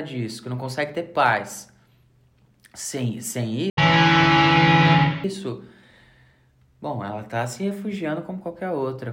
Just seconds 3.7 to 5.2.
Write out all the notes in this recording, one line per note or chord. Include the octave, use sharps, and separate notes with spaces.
D3 E3 C#4